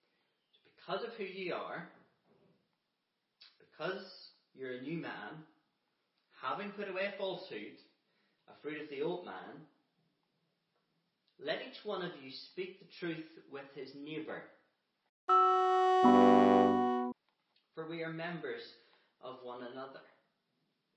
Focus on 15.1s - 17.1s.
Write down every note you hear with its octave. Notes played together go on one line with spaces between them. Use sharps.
F#4 E6
G2 B3 B5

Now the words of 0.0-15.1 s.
because of who you are, because you're a new man, having put away falsehood, a fruit of the old man, let each one of you speak the truth with his neighbour,